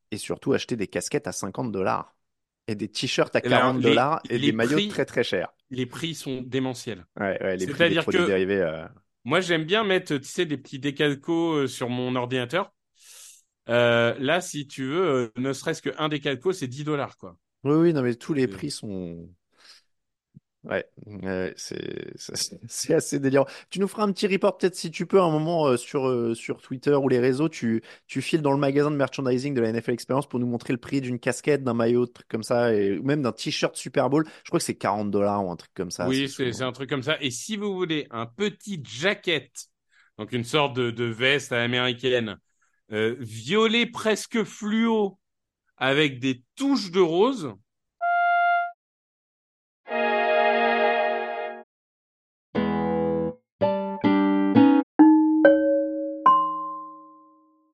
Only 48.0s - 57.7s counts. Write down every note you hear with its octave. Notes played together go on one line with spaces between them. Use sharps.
F5
A#3 F#4 G#4 D#5 F5 G#5
E2 E3 G#3 B3
G3 D5 A5
G3 D4 G4
B3 C#4 D#4
D#4
C#5
C6